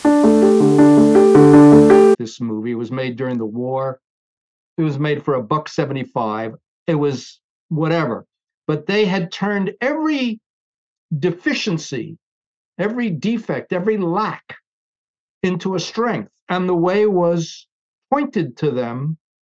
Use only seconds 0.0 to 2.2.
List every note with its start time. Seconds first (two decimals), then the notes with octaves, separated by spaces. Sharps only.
0.05 D4
0.23 A3
0.42 G4
0.60 D3
0.78 D4
0.97 A3
1.15 G4
1.35 D3
1.53 D4
1.72 A3
1.90 G4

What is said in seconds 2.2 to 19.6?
this movie. It was made during the war. It was made for a buck 75. It was whatever. But they had turned every deficiency, every defect, every lack into a strength. And the way was pointed to them